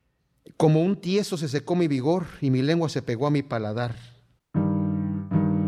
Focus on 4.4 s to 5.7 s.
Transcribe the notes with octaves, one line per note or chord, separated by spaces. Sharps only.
G2 D#3 G3
G2 D#3 G3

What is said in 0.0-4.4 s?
Como un tieso se secó mi vigor y mi lengua se pegó a mi paladar.